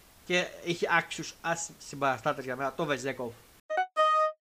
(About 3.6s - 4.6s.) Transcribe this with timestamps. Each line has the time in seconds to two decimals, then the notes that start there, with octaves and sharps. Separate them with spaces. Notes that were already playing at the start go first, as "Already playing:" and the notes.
3.69 D#5
3.75 F#5
3.97 D#5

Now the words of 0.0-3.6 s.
Και είχε άξιους συμπαραστάτες για μένα τον Βεζέκοφ